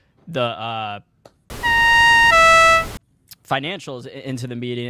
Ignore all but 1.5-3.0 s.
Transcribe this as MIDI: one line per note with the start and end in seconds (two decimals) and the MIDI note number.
1.65 2.32 82
2.32 2.82 76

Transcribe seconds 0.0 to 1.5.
the uh,